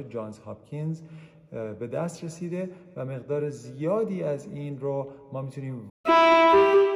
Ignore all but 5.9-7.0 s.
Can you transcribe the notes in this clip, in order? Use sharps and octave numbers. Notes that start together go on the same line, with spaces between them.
E4
G4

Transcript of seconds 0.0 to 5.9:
جانز هاپکینز به دست رسیده و مقدار زیادی از این رو ما می‌تونیم